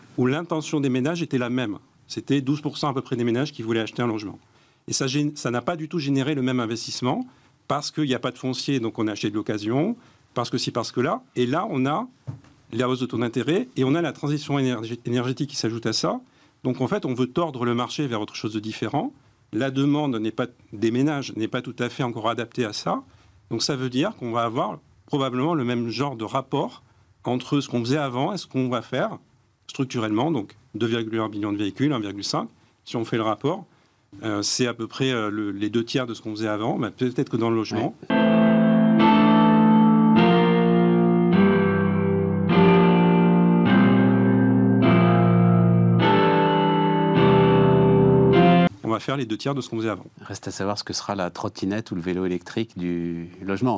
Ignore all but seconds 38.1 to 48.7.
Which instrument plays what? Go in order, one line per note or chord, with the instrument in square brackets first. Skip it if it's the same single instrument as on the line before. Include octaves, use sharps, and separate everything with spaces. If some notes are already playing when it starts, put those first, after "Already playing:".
Already playing: [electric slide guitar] E3 A3 C4
E3 A3 D4 A4
F3 A#3 F4 A#4
G2 E3 G3
F3 A#3 D4 G4
A#2 G3 C4
A#2 F3 A#3 E4
E3 G3 D4 A4
E2 C3 E3 G3 D4
F3 C4 F4